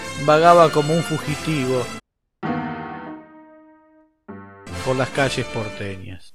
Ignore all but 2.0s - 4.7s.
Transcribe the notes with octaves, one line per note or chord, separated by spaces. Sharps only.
E2 G2 D#3 A#3 B3
D#4
G2